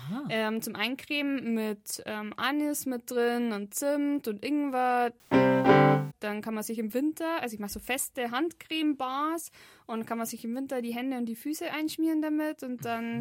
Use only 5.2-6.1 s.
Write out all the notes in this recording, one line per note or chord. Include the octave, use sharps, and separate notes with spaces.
C3 G3 C4
D3 G3 C4 G4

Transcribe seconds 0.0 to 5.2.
Ähm, zum Eincremen mit ähm, Anis mit drin und Zimt und Ingwer.